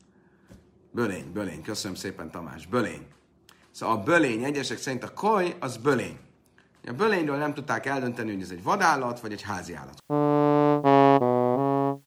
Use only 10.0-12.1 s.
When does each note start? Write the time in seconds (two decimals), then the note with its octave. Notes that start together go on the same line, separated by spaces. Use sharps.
10.10 D3
10.84 C#3
11.21 B2
11.57 C#3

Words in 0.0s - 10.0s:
Bölény, bölény, köszönöm szépen Tamás, bölény. Szóval a bölény, egyesek szerint a koj, az bölény. A bölényről nem tudták eldönteni, hogy ez egy vadállat, vagy egy házi állat.